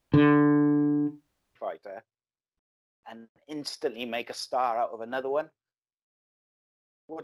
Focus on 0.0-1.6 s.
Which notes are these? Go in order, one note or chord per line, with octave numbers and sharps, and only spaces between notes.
D3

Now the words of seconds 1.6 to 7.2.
fighter and instantly make a star out of another one. What